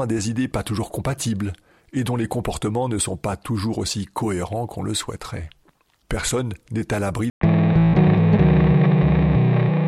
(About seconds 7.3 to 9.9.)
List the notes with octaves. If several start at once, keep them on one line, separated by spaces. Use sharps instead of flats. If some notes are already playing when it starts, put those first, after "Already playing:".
G#2 E3
A1 E3
D#3 F#3
G#2
E3
G#3
C#2 D#3 F#3
C#3
C#2
B2